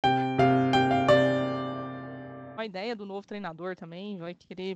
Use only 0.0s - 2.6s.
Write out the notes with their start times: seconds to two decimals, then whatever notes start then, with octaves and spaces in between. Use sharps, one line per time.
0.04 C3 G5
0.38 C3 F5
0.73 C3 G5
0.91 F5
1.08 C3 D5